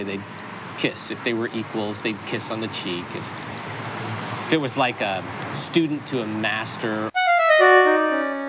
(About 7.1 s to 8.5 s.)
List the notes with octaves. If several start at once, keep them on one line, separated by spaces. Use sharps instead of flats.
F#5
F5
E5
D#5
F#4 D5
D#4
C#4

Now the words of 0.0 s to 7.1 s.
they'd kiss. If they were equals, they'd kiss on the cheek. If if it was like a student to a master